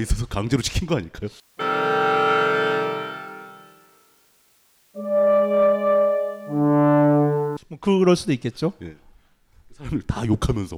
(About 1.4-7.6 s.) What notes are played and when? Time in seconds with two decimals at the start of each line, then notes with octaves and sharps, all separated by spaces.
1.59 C3 D#3 F3 G3 A4 A#4
4.97 G#3 D5
6.49 D3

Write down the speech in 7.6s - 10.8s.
뭐 그럴 수도 있겠죠. 예. 사람을 다 욕하면서